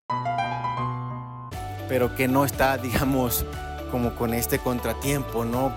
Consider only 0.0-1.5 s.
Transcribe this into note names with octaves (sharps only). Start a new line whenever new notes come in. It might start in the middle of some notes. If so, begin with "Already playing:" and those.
B2 B5
F5
G5
B2
G#5
B5
B2 C6
B2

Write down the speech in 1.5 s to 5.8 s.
pero que no está, digamos, como con este contratiempo, ¿no?